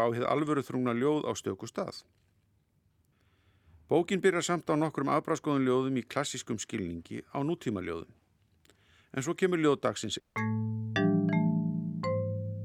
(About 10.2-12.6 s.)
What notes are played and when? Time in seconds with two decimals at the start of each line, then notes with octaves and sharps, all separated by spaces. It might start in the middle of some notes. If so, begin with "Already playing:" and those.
10.36 A2 A3 G#6 A#6
10.96 E3 F3 G3 D4 G4
11.29 E3 A3
12.03 G#2 C5